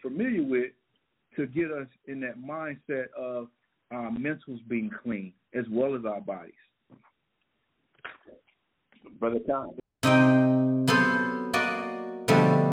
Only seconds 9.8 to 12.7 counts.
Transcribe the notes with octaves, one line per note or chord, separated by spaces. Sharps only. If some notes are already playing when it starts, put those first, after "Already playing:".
C3 D#4 D#5 G5
F#3 B3 A4 C5
A#3 F#4 D5 D#5
B2 D3 F3 G3 A3